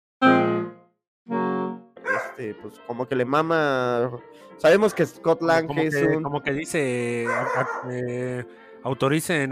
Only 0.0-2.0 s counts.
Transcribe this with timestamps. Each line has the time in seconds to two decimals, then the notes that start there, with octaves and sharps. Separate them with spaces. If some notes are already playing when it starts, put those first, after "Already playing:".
0.22 A#2 F3 G#3 C4
1.28 C#3 F#3 A#3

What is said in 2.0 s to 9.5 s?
Este, pues como que le mama. Sabemos que Scott Lang es un. Como que dice. En